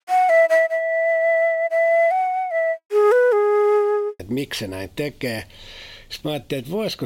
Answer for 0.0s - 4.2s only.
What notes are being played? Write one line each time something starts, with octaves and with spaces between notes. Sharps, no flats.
F#5
E5
E5
E5
E5
F#5
E5
G#4
B4
G#4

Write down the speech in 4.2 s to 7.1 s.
että miksi se näin tekee, sitten mä ajattelin, että voisiko